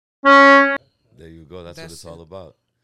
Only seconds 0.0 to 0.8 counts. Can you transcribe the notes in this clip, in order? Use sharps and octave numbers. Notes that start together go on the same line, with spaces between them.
C#4